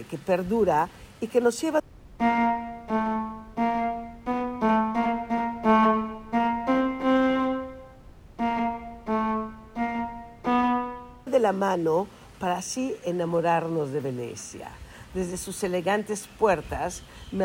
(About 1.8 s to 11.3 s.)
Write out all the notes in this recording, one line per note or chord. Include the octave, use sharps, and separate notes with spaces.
A#3
A3
A#3
B3
A3
A#3
A#3
A3
A#3
C4
C4
A#3
A3
A#3
B3